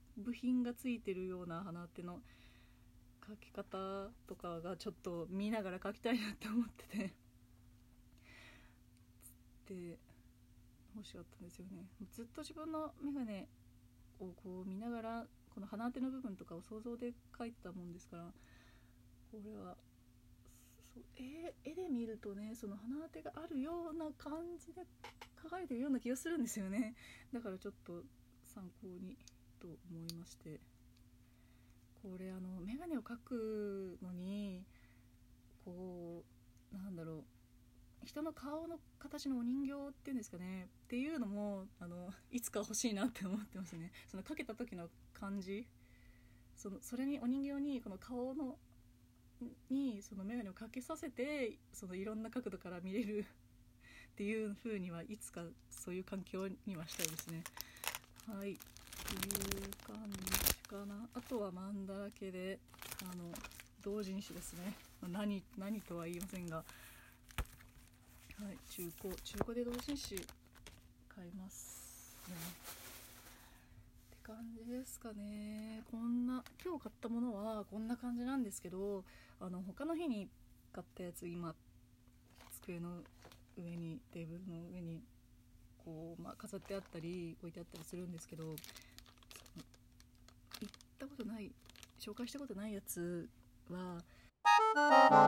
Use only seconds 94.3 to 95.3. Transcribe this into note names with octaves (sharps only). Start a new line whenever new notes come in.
G#5 A#5 D#6
A4
D4 F#6
C4 C#4 D#5 A#5
D3 G#3 C4 D4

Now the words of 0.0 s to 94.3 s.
部品がついてるような鼻当ての描き方とかがちょっと見ながら描きたいなって思ってて。つって欲しかったんですよね。ずっと自分の眼鏡をこう見ながらこの鼻当ての部分とかを想像で描いたもんですからこれはそう絵絵で見るとねその鼻当てがあるような感じで描かれてるような気がするんですよね。だからちょっと参考にと思いまして。これあの眼鏡を描くのにこうなんだろう人の顔の形のお人形っていうんですかね。っていうのもあのいつか欲しいなって思ってますね。そのかけた時の感じ。そのそれにお人形にこの顔のにその眼鏡をかけさせてそのいろんな角度から見れるっていう風にはいつかそういう環境にはしたいですね。はいっていう感じかな。あとはマンだらけであの同人誌ですね。何何とは言いませんが。はい中古中古で同人誌買いますね。感じですかね。こんな今日買ったものはこんな感じなんですけどあの他の日に買ったやつ今机の上にテーブルの上にこう、まあ、飾ってあったり置いてあったりするんですけど行ったことない紹介したことないやつは